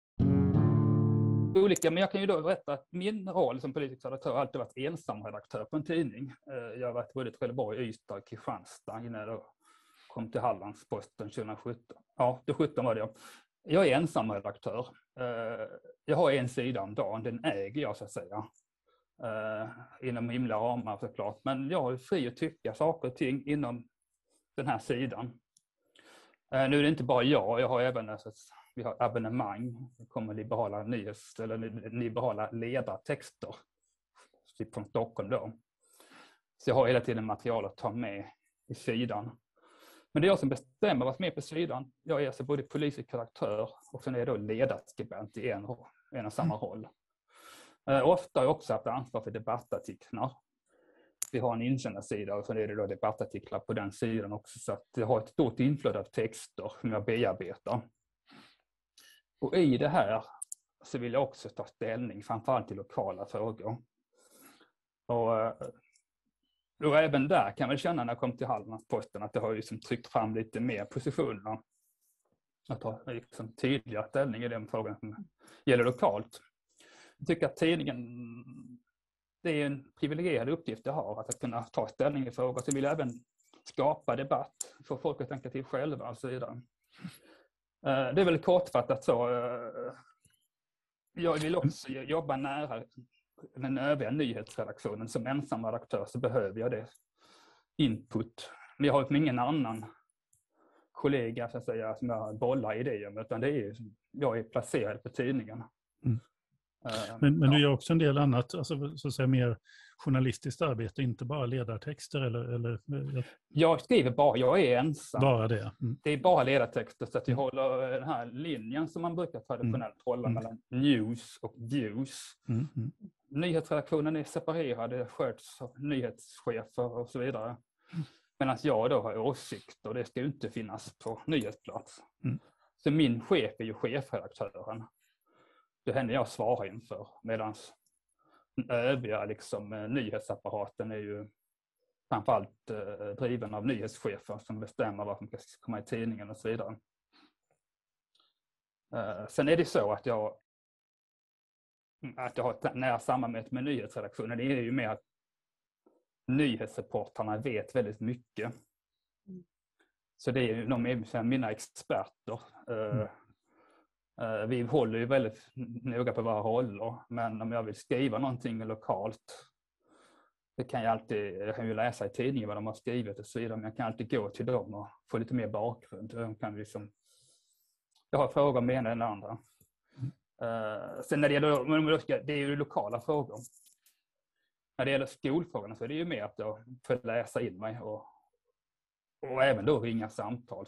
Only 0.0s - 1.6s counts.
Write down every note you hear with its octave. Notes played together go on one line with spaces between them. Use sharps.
F#2 A#2 C#3
A2 D3 F3